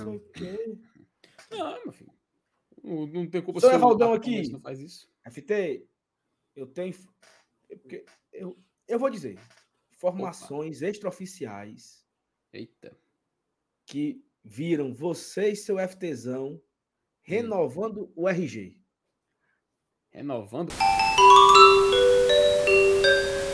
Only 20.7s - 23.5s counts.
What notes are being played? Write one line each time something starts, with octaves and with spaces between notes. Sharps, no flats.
G5 A5
A5
G4 B5
C#6
D6
D6
G4 E6
B4
D5
G4
C#5 G6